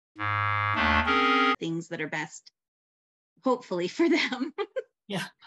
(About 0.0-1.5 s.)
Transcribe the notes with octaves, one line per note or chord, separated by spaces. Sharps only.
G#2
D#2 A3 D4
C4 C#4 G#4 A#4